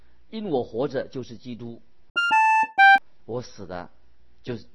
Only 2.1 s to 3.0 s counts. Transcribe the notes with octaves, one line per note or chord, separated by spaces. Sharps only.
F6
A5
G5